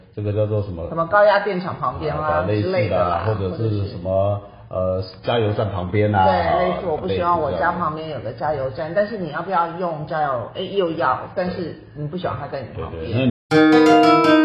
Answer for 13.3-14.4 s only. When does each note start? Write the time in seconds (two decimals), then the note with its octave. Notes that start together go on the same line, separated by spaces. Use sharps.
13.51 D#3
13.72 B3
13.86 F5
14.03 E4
14.24 D#4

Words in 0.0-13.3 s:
这个叫做什么什么高压电厂旁边啦、啊类似之类的啦，或者是什么呃加油站旁边啊，对，类似我不希望我家旁边有个加油站，但是你要不要用加油？哎，又要，但是你不喜欢它在你旁对对，那边。